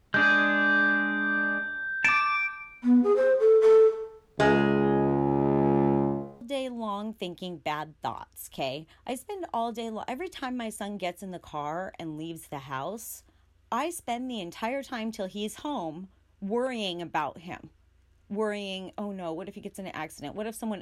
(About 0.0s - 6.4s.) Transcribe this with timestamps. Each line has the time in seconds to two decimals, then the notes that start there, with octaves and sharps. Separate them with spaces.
0.14 G#3 D4 G#4 G6
2.04 A5 D6 D7
2.84 B3
3.04 G#4
3.16 C5
3.40 A4
3.61 A4
4.40 C#2 G#3